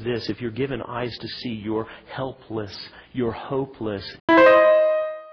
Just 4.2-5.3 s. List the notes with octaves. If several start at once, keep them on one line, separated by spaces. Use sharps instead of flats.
E4
C5
D#5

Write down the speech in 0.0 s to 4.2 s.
this if you're given eyes to see your helpless, your hopeless